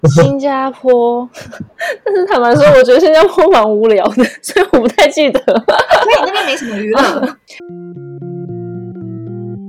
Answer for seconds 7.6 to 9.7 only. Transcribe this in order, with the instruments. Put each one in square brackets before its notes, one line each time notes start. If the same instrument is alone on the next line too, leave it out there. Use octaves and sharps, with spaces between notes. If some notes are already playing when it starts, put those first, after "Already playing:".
Already playing: [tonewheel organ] F4
F3
C#3 F4
F3 F4
A#2 F4
F#3
F4
A#2 E4
G3 F4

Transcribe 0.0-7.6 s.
新加坡，但是坦白说，我觉得新加坡蛮无聊的，所以我不太记得。所以你那边没什么娱乐？